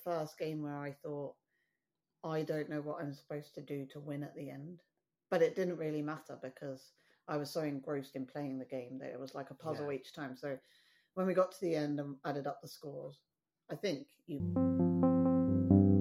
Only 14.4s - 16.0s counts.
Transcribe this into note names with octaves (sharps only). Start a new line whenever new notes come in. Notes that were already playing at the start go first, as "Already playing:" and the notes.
Already playing: G2 F3
C4
F3
C4
C4
G2
G2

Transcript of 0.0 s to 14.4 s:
first game where I thought, I don't know what I'm supposed to do to win at the end. But it didn't really matter because I was so engrossed in playing the game that it was like a puzzle Yeah. each time. So when we got to the end and added up the scores, I think you